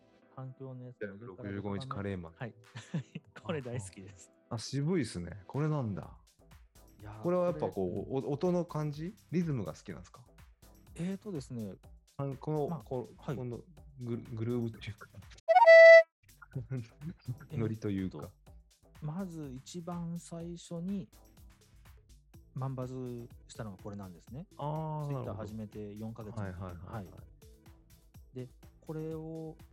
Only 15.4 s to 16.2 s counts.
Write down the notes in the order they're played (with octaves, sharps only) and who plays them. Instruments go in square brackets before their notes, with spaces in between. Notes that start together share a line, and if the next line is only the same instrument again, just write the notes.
[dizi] E5
F#5
A#5
E5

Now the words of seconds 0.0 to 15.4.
反響のやつの上から65日カレーマン。はい。これ大好きです。あ、渋いですね。これなんだ。いやーこれはやっぱこれう、お音の感じ？リズムが好きなんですか？えーとですね、あこの、まあこはいこのグルーブというか、